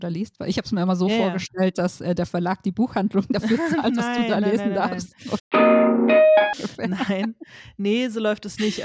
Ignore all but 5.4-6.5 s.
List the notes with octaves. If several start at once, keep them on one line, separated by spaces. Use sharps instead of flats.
C3 F#3 A#3 D#5
D#5
G#5